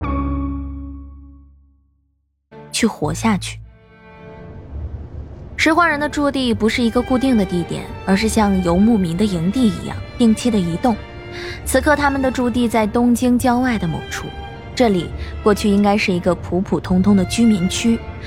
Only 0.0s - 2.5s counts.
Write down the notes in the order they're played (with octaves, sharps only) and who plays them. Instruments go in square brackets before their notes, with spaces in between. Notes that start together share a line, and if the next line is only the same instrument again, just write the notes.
[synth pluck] C#2 G2 C#4 C#6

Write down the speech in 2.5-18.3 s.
去活下去。拾荒人的驻地不是一个固定的地点，而是像游牧民的营地一样定期的移动。此刻，他们的驻地在东京郊外的某处，这里过去应该是一个普普通通的居民区，